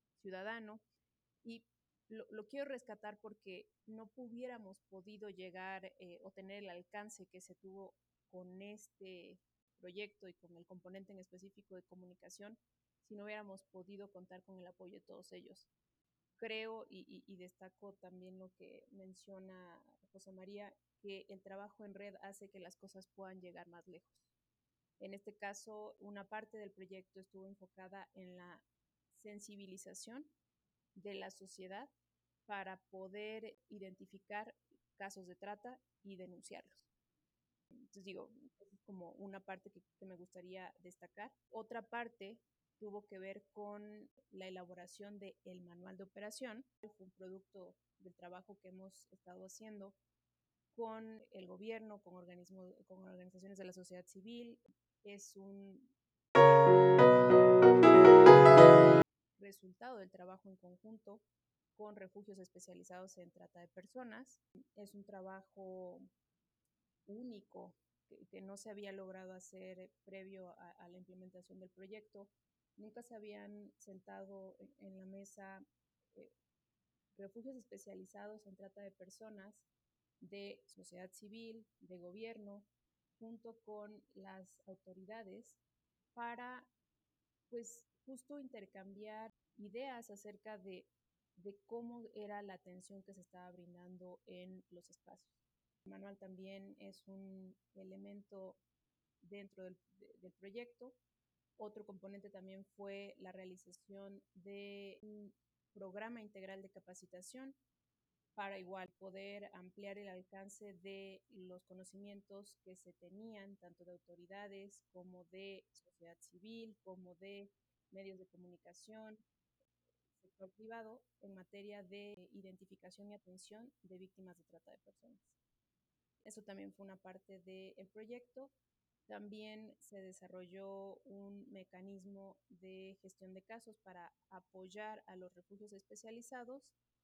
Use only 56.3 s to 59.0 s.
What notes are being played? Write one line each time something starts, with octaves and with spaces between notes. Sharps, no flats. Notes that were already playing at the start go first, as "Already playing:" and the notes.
C#3 A#4 C#5
F#3
B2 B4 D#5
F#3 B4 D#5
B2 F#4 A#4
E4 G#4
F#3
F#4 A#4
C#3 G#4 B4
E5
E3 B4 D#5